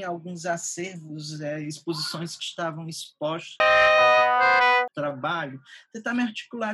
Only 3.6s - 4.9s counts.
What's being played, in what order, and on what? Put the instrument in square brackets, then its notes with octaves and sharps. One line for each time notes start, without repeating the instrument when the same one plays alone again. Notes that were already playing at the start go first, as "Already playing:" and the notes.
Already playing: [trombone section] C4 [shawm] D#5
[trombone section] B3
[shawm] C5
B4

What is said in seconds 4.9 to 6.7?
ao trabalho, tentar me articular